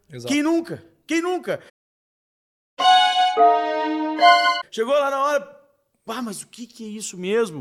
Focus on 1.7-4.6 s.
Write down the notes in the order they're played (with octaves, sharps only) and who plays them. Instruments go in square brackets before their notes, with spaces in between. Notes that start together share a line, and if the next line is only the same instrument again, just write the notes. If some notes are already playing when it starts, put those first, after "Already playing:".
[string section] F#5 G#5 [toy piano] C6
[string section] D#4 [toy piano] A4 F5
[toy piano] D5 F5 [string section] C6 F#6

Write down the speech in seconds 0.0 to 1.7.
Exato. Quem nunca? Quem nunca?